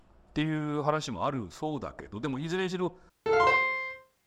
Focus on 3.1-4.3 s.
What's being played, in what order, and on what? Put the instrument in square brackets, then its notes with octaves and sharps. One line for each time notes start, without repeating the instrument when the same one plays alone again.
[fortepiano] A4
F5
C6
C5